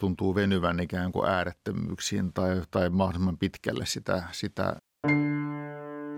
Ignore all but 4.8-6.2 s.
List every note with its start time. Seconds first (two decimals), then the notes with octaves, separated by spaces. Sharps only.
5.04 D3 C7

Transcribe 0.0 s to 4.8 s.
tuntuu venyvän ikään kuin äärettömyyksiin tai, tai mahdollisimman pitkälle sitä, sitä,